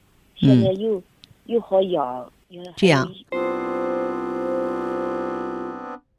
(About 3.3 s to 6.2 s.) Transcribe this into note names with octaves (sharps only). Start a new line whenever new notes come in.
C2 B3 C4 D4 F4 C5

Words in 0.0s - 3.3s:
现在又又好痒，这样